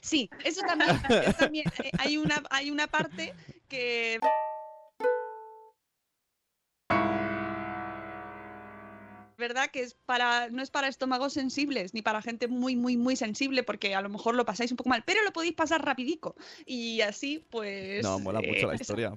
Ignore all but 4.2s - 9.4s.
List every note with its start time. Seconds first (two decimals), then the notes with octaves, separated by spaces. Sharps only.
4.22 D5 D#5 A5
5.00 A4 B4
6.90 C2 G#2 E4 F4 C#6 C#7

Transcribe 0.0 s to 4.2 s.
Sí, eso también, eso también, eh, hay una hay una parte que